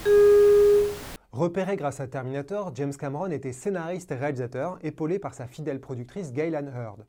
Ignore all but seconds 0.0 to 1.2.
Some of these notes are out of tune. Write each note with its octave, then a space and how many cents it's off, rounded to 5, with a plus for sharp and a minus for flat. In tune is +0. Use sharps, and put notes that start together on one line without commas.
G#4 -20